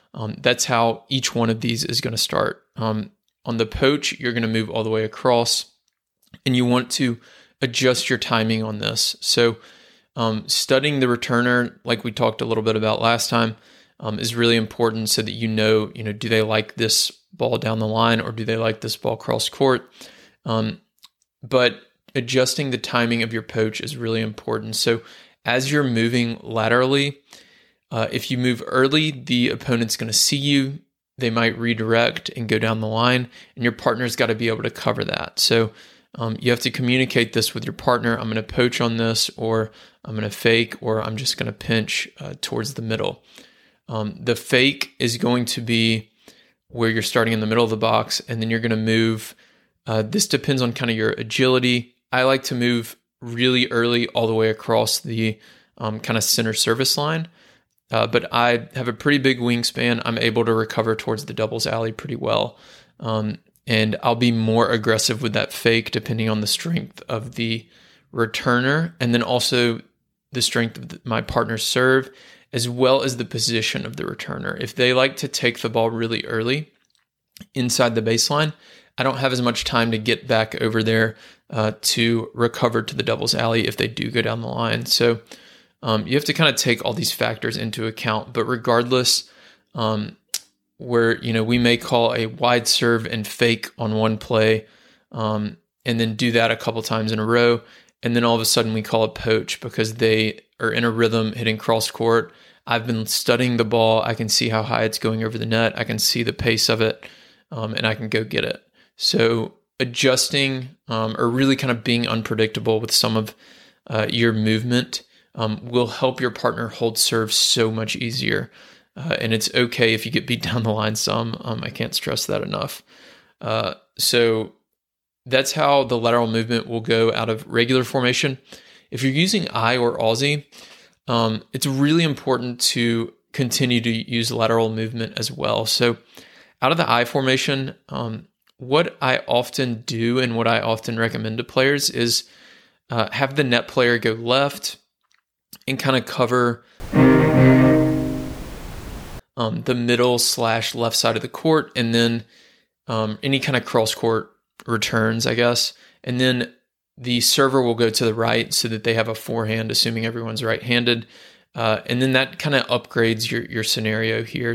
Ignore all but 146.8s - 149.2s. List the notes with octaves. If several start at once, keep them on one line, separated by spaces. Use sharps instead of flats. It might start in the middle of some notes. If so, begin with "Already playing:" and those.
C3 D#3
C3 D#3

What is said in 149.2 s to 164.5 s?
um, the middle slash left side of the court, and then um, any kind of cross court returns, I guess. And then the server will go to the right so that they have a forehand, assuming everyone's right handed. Uh, and then that kind of upgrades your, your scenario here.